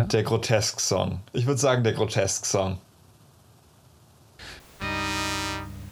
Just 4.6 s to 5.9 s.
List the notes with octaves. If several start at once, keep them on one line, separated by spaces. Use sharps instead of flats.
C#2 G2 G3 D#4 D#5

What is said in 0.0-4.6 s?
der Grotesk-Song. Ich würde sagen, der Grotesk-Song.